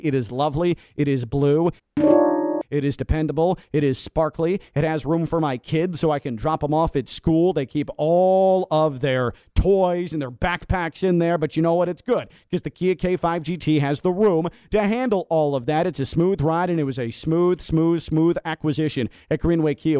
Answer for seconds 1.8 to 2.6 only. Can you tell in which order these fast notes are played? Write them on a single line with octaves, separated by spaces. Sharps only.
D4 D#4 C#5 G4 F4